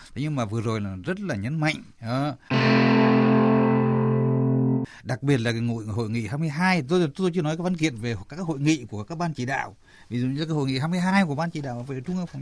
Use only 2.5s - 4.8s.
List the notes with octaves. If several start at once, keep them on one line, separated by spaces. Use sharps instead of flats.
C3 A3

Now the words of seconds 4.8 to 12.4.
đặc biệt là cái hội, hội nghị 22 tôi tôi chưa nói cái văn kiện về các hội nghị của các ban chỉ đạo. Ví dụ như cái hội nghị 22 của ban chỉ đạo về trung ương phòng